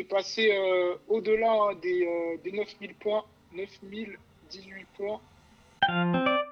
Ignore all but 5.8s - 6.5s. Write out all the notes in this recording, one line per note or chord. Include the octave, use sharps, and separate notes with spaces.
G5
F3 F5
C4
D5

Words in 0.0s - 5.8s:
est passé euh, au-delà hein, des, des 9000 points. 9018 points.